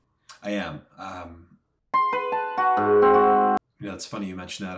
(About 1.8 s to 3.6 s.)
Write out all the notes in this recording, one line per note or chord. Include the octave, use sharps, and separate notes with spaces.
C6
B4
A5
F#4
G#2
C4
F#4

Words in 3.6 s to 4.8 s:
you know, it's funny you mentioned that.